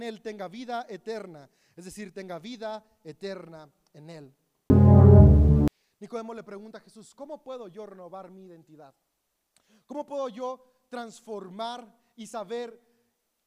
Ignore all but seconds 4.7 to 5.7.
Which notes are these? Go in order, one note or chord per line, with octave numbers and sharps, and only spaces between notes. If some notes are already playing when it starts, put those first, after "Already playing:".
Already playing: F#2 C3 G#3
G3
D2
D3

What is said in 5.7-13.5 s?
Nicodemo le pregunta a Jesús, ¿cómo puedo yo renovar mi identidad? ¿Cómo puedo yo transformar y saber